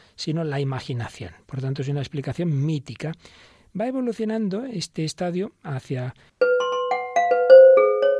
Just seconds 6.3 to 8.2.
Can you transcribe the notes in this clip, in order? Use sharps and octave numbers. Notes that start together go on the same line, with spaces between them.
B4
C6
C6
F#5
F5
B4
C5
G#4
C#5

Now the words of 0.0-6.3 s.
sino la imaginación. Por tanto, es una explicación mítica. Va evolucionando este estadio hacia